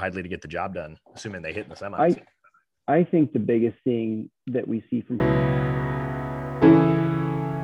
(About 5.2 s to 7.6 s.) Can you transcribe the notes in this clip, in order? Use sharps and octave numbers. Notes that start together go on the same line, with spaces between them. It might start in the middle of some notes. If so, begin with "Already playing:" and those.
Already playing: C#2 B2 F#3 B3 E4
C#3 E3 C#4 E4 A4